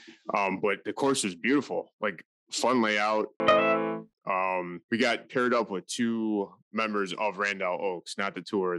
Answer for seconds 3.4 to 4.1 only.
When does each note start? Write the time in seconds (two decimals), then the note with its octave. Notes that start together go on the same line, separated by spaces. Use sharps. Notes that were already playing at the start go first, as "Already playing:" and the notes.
Already playing: E3 A3 C4
3.48 D#5
3.58 E5